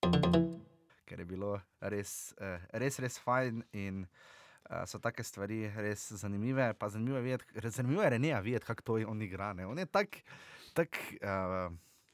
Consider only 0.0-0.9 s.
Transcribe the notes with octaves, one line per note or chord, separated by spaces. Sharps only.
F2
D3
F2
E3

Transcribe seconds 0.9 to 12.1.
ker je bilo res, uh, res, res fajn. In, Uh, so take stvari res zanimive. Pa zanimivo je videti, zanimivo je Renija videti, kako to on igra. Ne? On je tak, tak, uh,